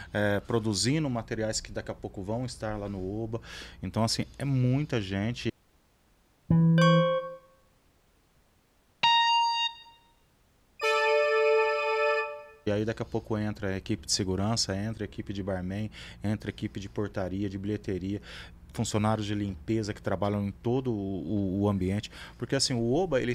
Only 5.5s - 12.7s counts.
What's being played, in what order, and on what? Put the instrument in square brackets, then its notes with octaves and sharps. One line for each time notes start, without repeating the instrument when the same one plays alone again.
[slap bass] E3
[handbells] C5 C#6
[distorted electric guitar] A#5
[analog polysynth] A4 D5 D#7